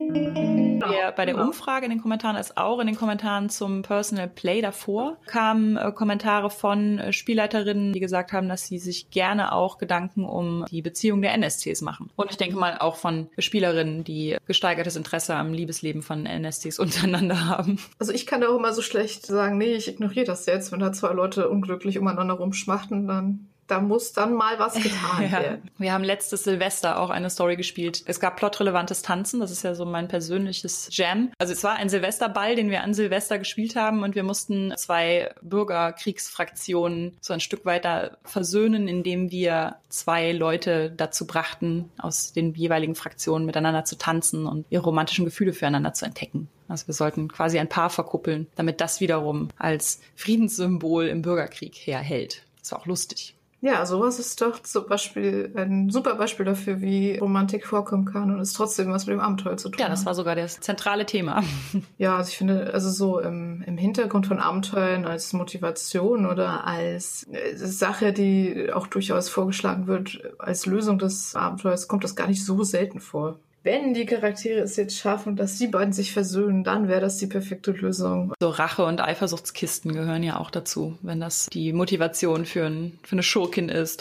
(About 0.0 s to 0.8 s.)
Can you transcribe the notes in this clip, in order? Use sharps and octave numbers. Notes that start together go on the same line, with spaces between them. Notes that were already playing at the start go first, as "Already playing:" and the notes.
Already playing: C4 D#4
E3
D4
E3
D#4
A3
C4